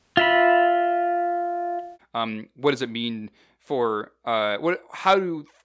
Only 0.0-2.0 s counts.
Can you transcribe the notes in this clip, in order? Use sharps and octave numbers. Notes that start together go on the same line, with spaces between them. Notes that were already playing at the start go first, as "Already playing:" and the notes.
F4 E5 B5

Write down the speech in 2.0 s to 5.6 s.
um, what does it mean for uh, what, how do